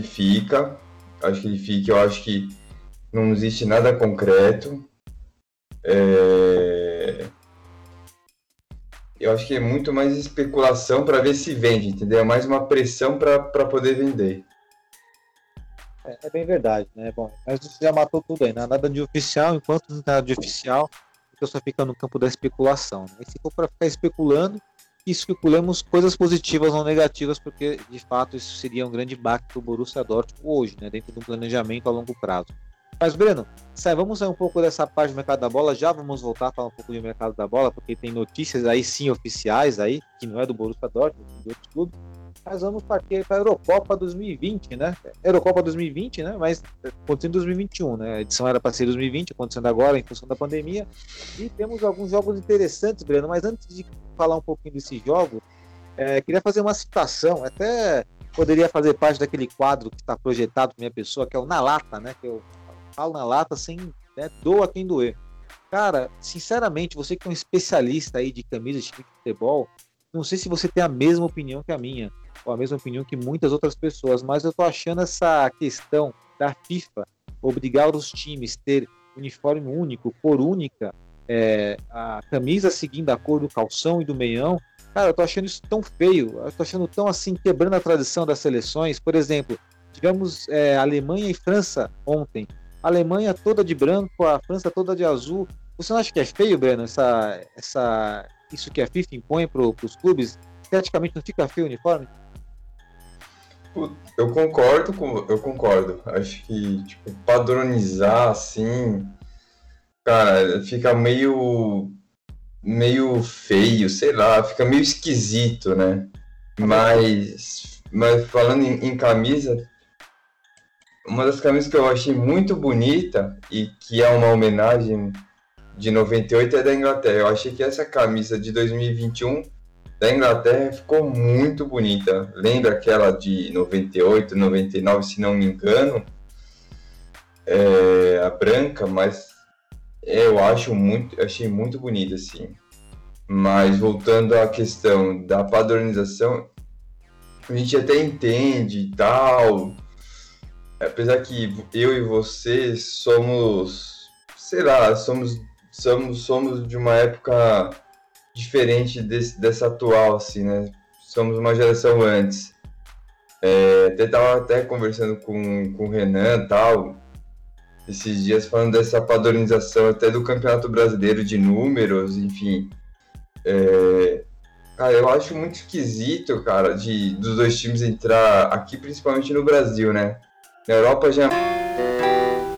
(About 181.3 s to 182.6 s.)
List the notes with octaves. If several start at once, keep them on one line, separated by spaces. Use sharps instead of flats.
F#3 F4
B2
E3 G4